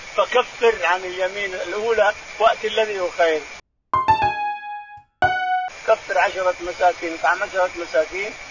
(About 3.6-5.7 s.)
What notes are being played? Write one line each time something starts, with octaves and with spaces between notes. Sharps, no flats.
C6
A5
G#5
F#5